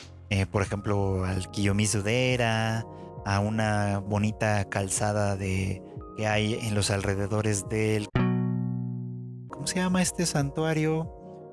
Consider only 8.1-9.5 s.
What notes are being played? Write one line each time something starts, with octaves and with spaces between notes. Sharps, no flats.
B2 F#3